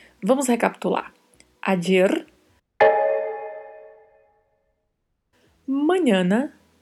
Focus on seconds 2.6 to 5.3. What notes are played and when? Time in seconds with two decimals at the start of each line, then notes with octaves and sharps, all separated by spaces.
2.80 A4 C#5 D#5 G#5 A6 C7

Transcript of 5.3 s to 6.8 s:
mañana,